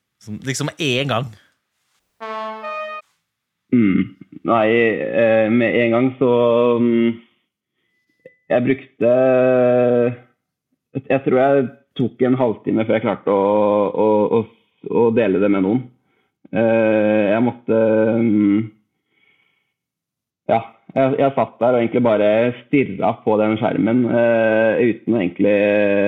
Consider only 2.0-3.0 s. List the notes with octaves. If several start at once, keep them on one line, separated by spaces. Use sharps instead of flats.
A3
D#5